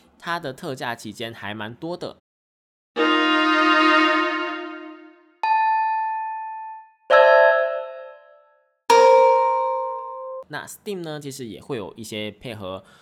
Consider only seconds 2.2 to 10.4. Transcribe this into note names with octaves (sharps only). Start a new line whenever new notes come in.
D#4 F4
A5
C5 D5 E5 A5 E6 G#6
A#4 C5